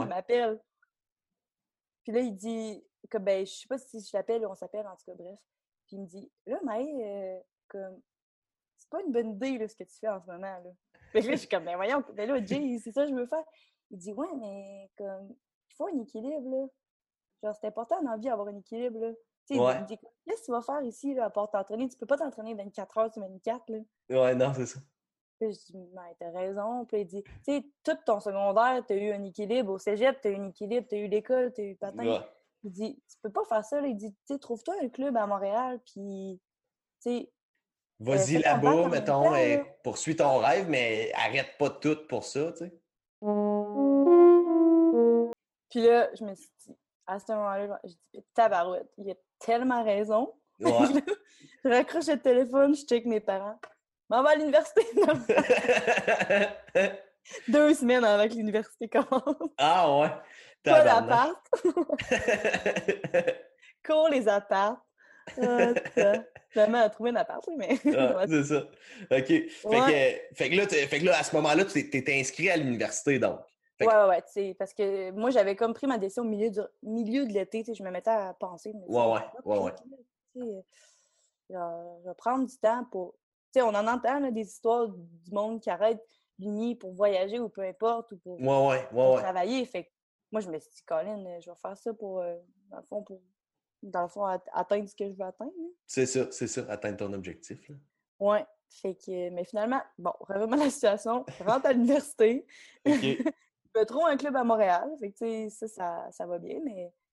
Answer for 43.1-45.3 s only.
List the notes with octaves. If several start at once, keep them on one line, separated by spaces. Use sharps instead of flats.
G#3
C#4
F4
E4
A#3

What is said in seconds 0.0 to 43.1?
il m'appelle. Puis là, il dit que, ben, je sais pas si je l'appelle ou on s'appelle, en tout cas, bref. Puis il me dit, là, Maë, euh, comme, c'est pas une bonne idée, là, ce que tu fais en ce moment, là. Fait que là, je suis comme, ben voyons, ben là, Jay, c'est ça que je veux faire. Il dit, ouais, mais comme, il faut un équilibre, là. Genre, c'est important dans la vie d'avoir un équilibre, là. Tu sais, Ouais. il dit, qu'est-ce que tu vas faire ici, là, à part t'entraîner? Tu peux pas t'entraîner 24 heures sur 24, là. Ouais, non, c'est ça. Puis je dis, mais t'as raison. Puis il dit, tu sais, tout ton secondaire, t'as eu un équilibre. Au cégep, t'as eu un équilibre. T'as eu l'école, t'as eu patin. Ouais. Il dit, tu peux pas faire ça. Là. Il dit, tu sais, trouve-toi un club à Montréal. Puis, tu sais, Vas-y Euh, bac là-bas, mettons, temps, et là. poursuis ton rêve, mais arrête pas tout pour ça, tu sais.